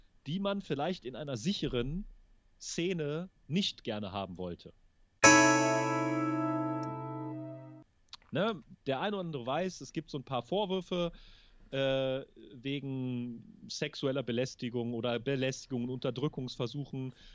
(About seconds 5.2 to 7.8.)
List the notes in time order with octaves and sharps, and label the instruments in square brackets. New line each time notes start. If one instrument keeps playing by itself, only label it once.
[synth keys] C3 D#4 E5 [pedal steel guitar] E4 A4 G#5 [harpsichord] C#5 B5